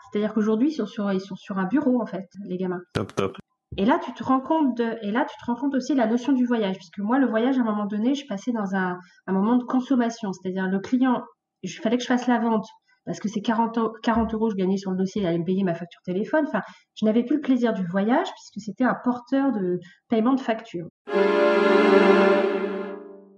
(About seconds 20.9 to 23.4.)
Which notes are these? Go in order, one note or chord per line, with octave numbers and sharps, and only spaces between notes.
G3 A3 D4 F4 G#4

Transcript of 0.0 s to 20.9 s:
C'est-à-dire qu'aujourd'hui, ils, sont sur, ils sont sur un bureau, en fait, les gamins. Top, top. Et là, tu te rends compte de, et là, tu te rends compte aussi de la notion du voyage, puisque moi, le voyage, à un moment donné, je passais dans un, un moment de consommation, c'est-à-dire le client, il fallait que je fasse la vente, parce que c'est 40, 40 euros je gagnais sur le dossier, il allait me payer ma facture téléphone. Enfin, je n'avais plus le plaisir du voyage, puisque c'était un porteur de paiement de facture.